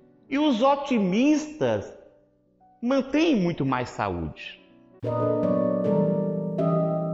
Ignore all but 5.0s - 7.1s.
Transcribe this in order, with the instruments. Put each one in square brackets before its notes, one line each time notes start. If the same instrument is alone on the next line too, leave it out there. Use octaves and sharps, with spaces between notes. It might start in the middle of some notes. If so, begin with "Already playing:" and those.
[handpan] A#2 D4 A#4 B4 D5 D#5
D4 A4
F#3 B3 C#5 D5
E3 G3 A3 A4 A#4 D5
E3 C#4 G4 D#5 E5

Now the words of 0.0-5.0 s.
E os otimistas mantêm muito mais saúde.